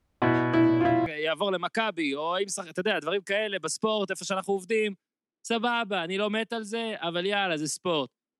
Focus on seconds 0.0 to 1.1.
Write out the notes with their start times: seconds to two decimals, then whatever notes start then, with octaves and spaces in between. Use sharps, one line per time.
0.22 B2 E4
0.54 E4
0.81 F4
0.85 E4